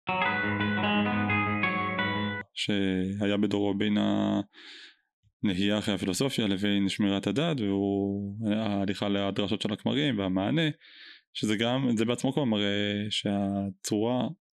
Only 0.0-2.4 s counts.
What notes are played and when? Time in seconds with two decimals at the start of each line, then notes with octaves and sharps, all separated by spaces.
0.09 F#3
0.22 G#4
0.26 G#2 B4
0.43 G#2
0.60 G#2 B4
0.77 F#3
0.83 G#3
0.95 G#2
1.06 B3
1.11 G#2
1.29 G#2 G#4
1.47 G#2
1.63 F#3 C#5
1.81 G#2
1.98 G#2 B4
2.15 G#2